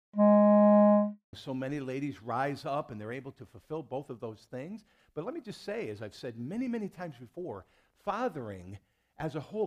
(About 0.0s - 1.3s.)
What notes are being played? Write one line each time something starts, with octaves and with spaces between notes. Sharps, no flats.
G#3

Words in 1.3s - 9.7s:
so many ladies rise up and they're able to fulfill both of those things. But let me just say, as I've said many, many times before, fathering as a whole